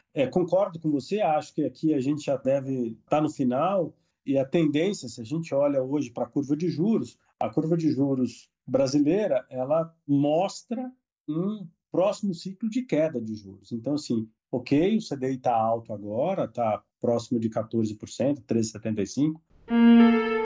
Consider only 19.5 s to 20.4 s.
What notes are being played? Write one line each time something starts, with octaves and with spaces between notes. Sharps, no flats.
A#3
A4